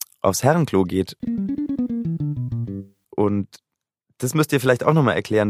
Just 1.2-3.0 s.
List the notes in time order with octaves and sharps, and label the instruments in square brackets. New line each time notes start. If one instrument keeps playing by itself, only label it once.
[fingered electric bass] B3
A#3
G3
C#4
D4
C#4
B3
A#3
E3
D3
B2
A#2
G2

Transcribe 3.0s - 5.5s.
Und das müsst ihr vielleicht auch nochmal erklären.